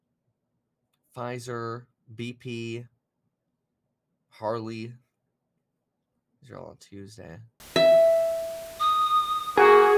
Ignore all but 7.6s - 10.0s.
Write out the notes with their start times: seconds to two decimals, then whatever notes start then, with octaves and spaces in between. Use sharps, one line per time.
7.76 E5
8.80 D#6
9.57 A#3 F#4 G#4